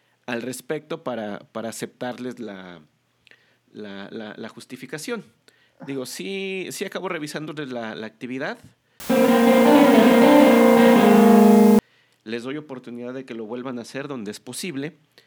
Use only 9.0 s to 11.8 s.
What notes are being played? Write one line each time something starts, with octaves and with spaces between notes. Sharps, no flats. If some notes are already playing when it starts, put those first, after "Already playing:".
A#3 C4
B3
A#3 C4
A#3 C4
C4 D4
B3 C#4
A#3 C4
A3 B3
A#3 C4
C4 D4
A#3 C4
A#3 C4
G#3 A#3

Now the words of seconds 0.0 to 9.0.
al respecto para, aceptarles la, la, justificación. Digo, sí, sí acabo revisándoles la actividad,